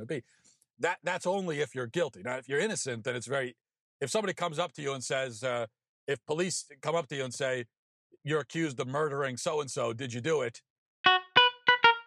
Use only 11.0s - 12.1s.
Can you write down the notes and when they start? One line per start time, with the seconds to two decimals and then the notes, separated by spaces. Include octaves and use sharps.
11.06 F#4
11.37 B4
11.68 B4
11.84 A#4